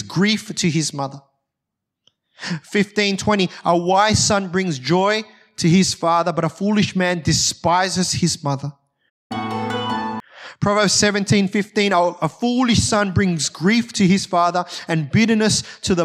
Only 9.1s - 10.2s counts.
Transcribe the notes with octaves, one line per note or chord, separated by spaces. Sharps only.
A2 F#4
B3 A4
B3 B4
A2 A5